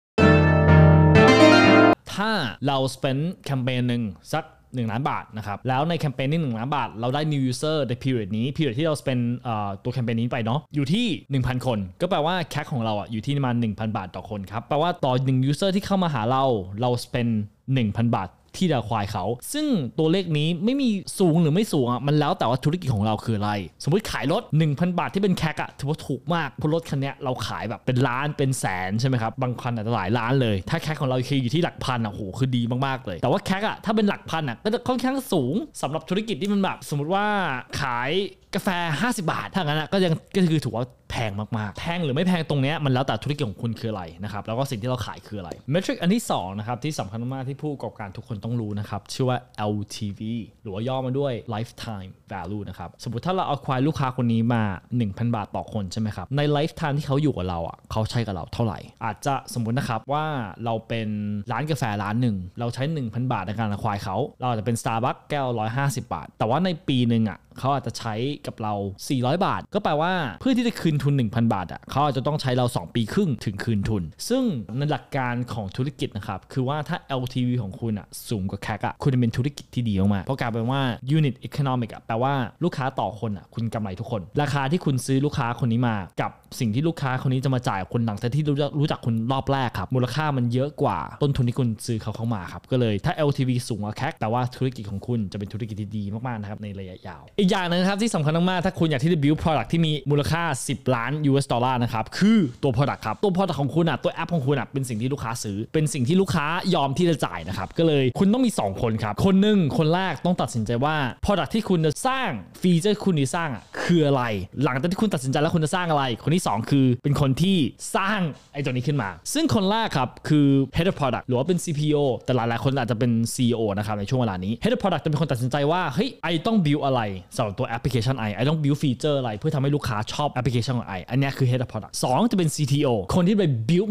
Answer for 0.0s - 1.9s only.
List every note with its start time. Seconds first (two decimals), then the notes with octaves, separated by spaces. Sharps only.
0.18 F2 D#3 G3 A3 A4
0.67 F2 D#3 G3
1.15 A2 G3 A3 A4
1.28 C4 C5
1.40 D#4 D#5
1.52 F4 F5
1.64 A2 G3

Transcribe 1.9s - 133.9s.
ถ้า เรา spend แคมเปญหนึ่งสัก 1ล้านบาทนะครับแล้วในแคมเปญนี้1ล้านบาท เราได้ new user ใน period นี้ period ที่เรา spend เอ่อตัวแคมเปญนี้ไปเนาะอยู่ที่ 1,000 คน ก็แปลว่า CAC ของเราอะอยู่ที่ประมาณ1,000 บาทต่อคนครับแปลว่าต่อ1 user ที่เข้ามาหาเรา เรา spend 1,000 บาท ที่จะควายเขา ซึ่ง ตัวเลขนี้ไม่มีสูงหรือไม่สูงอะมันแล้วแต่ว่าธุรกิจของเราคืออะไร สมมติขายรถ 1,000 บาทที่เป็นแคกอะถือว่าถูกมากเพราะรถคันเนี้ยเราขายแบบเป็นล้านเป็นแสนใช่ไหมครับบางคันอาจจะหลายล้านเลย ถ้าแคกของเราคืออยู่ที่หลักพันอะโหคือดีมากๆเลย แต่ว่าแคกอะถ้าเป็นหลักพันอะก็จะค่อนข้างสูงสำหรับธุรกิจที่มันแบบสมมติว่า ขายกาแฟ 50 บาทถ้างั้นก็ยังก็คือถือว่า งมากๆ แพงหรือไม่แพงตรงเนี้ยมันแล้วแต่ธุรกิจของคุณคืออะไรนะครับแล้วก็สิ่งที่เราขายคืออะไรเมทริกอันที่2นะครับที่สำคัญมากที่ผู้ประกอบการทุกคนต้องรู้นะครับชื่อว่า LTV หรือว่าย่อมาด้วย lifetime value นะครับสมมติถ้าเราเอาควายลูกค้าคนนี้มา 1,000 บาทต่อคนใช่ไหมครับใน lifetime ที่เขาอยู่กับเราอะเขาใช้กับเราเท่าไหร่ อาจจะสมมตินะครับว่า เราเป็น ร้านกาแฟร้านหนึ่งเราใช้ 1,000 บาทในการควายเขา เราอาจจะเป็น Starbucks แก้ว 150 บาท แต่ว่าในปีหนึ่งอะเขาอาจจะใช้ กับเรา 400 บาท ก็แปลว่าเพื่อที่จะคืนทุนุน 1,000 บาทอะเขาอาจจะต้องใช้เรา 2 ปีครึ่งถึงคืนทุน ซึ่ง ในหลักการของธุรกิจนะครับ คือว่าถ้า LTV ของคุณอะสูงกว่า CAC อะคุณจะเป็นธุรกิจที่ดีมากเพราะกลายเป็นว่า unit economic อะแปลว่า ลูกค้าต่อคนอะคุณกำไรทุกคน ราคาที่คุณซื้อลูกค้าคนนี้มา กับสิ่งที่ลูกค้าคนนี้จะมาจ่ายคุณหลังจากที่รู้จักรู้จักคุณรอบแรกครับมูลค่ามันเยอะกว่าต้นทุนที่คุณซื้อเขาเข้ามาครับก็เลยถ้า LTV สูงกว่า CAC แต่ว่าธุรกิจของคุณจะเป็นธุรกิจที่ดีมากๆนะครับในระยะยาว อีกอย่างหนึงนะครับที่สำคัญมากๆถ้าคุณอยากที่จะ build product ที่มีมูลค่า 10ล้าน US ดอลลาร์นะครับ คือตัว product ครับ ตัว product ของคุณอะ ตัวแอปของคุณอะ เป็นสิ่งที่ลูกค้าซื้อ เป็นสิ่งที่ลูกค้ายอมที่จะจ่ายนะครับ ก็เลยคุณต้องมี 2 คนครับ คนหนึ่งคนแรกต้องตัดสินใจว่า product ที่คุณจะสร้าง ฟีเจอร์คุณที่สร้างอะคืออะไร หลังจากที่คุณตัดสินใจแล้วคุณจะสร้างอะไร คนที่ 2 คือเป็นคนที่ สร้าง ไอ้ตัวนี้ขึ้นมา ซึ่งคนแรกครับคือ head of product หรือว่าเป็น CPO แต่หลายๆคนอาจจะเป็น CEO นะครับในช่วงเวลานี้ head of product จะเป็นคนตัดสินใจว่าเฮ้ยไอต้อง build อะไร สำหรับตัวแอปพลิเคชัน I I ต้อง build feature อะไรเพื่อทำให้ลูกค้าชอบแอปพลิเคชันของ I อันนี้คือ head of product สองจะเป็น CTO คนที่ไป build